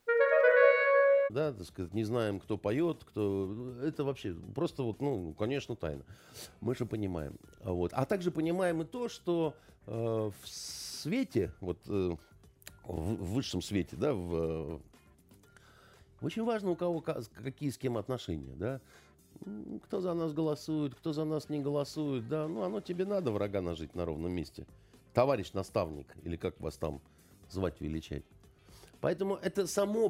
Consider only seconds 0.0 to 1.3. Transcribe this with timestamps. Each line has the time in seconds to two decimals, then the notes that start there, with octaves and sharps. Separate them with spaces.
0.08 A#4
0.20 C#5
0.32 D#5
0.43 B4
0.55 C#5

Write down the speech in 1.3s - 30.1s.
да, так сказать, не знаем, кто поет, кто... Это вообще просто вот, ну, конечно, тайна. Мы же понимаем. А Вот. А также понимаем и то, что э, в свете, вот э, в, высшем свете, да, в, э, очень важно, у кого ка- какие с кем отношения, да. Кто за нас голосует, кто за нас не голосует, да. Ну, оно тебе надо врага нажить на ровном месте. Товарищ наставник, или как вас там звать, величать. Поэтому это само